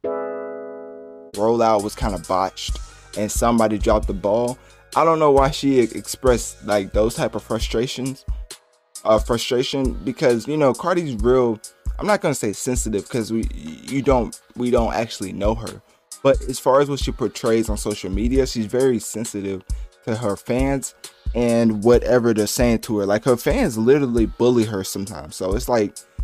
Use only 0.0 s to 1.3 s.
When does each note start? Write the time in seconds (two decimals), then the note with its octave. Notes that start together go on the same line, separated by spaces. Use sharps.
0.04 C4 G#4 B4 D5 E5